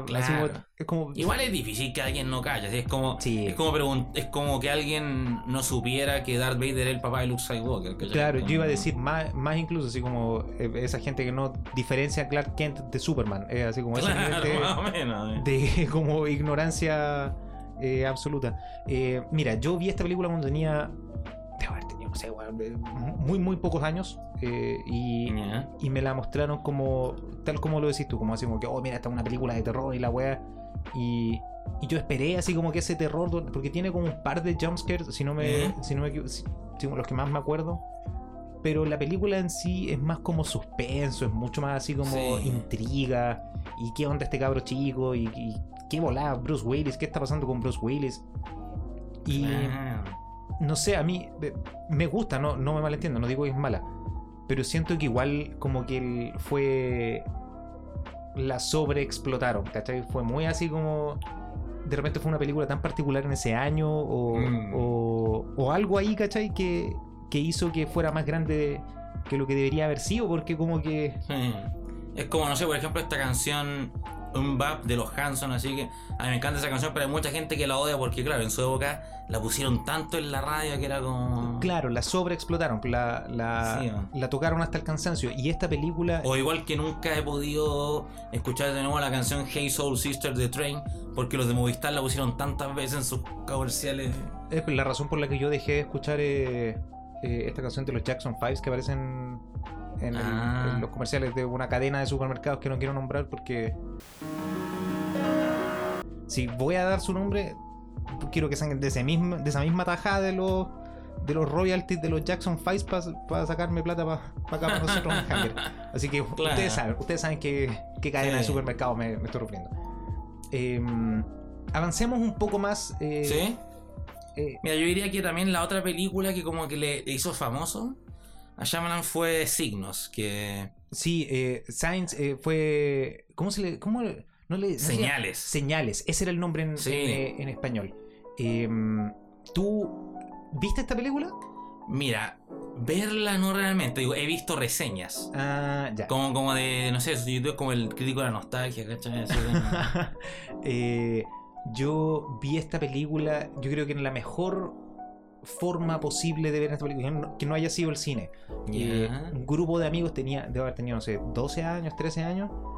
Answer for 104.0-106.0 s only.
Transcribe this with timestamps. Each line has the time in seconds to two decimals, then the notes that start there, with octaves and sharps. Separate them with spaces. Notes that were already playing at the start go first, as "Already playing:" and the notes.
104.21 D#3
104.38 F#2
104.55 F#3
104.73 F#2
104.89 D#3
105.07 F#2
105.15 C#4
105.24 B2 D#4
105.42 C#2
105.59 F#3
105.76 C#2